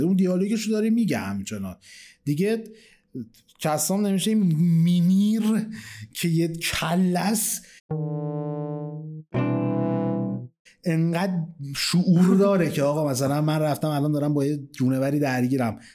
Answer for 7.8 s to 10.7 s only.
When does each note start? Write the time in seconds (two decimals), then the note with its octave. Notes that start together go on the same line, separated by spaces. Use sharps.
7.91 D3 D#3
9.34 C2 B2 E3 C4 D4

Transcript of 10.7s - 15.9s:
انقدر شعور داره که آقا مثلا من رفتم الان دارم با یه جونوری درگیرم.